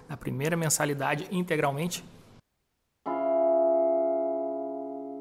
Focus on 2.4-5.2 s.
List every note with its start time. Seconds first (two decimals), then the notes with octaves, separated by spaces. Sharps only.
3.06 C#3 E4 F4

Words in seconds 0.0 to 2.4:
na primeira mensalidade integralmente?